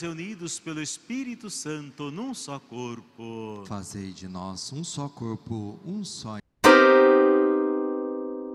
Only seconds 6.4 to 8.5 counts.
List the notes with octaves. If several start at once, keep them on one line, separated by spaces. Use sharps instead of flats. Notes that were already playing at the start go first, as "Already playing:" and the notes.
B3 C4 D#4 G4 A#4